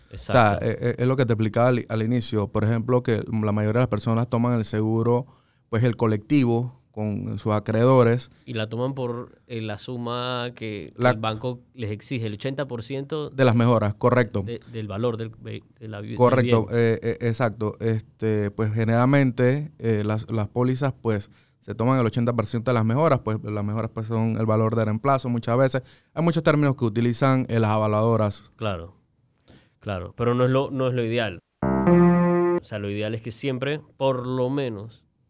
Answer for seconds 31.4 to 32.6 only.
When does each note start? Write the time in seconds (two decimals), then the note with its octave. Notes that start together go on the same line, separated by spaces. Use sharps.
31.62 C2
31.87 F3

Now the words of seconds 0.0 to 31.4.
Exacto. O sea, eh, eh, es, lo que te explicaba al, inicio. Por ejemplo, que la mayoría de las personas toman el seguro, pues el colectivo con sus acreedores. Y la toman por eh, la suma que, el banco les exige, el 80% de las mejoras, correcto. del valor del, de la vivienda. Correcto, exacto. Este, pues generalmente las, las pólizas, pues se toman el 80% de las mejoras, pues las mejoras pues son el valor de reemplazo muchas veces. Hay muchos términos que utilizan las avaladoras. Claro, claro, pero no es, lo, no es lo ideal.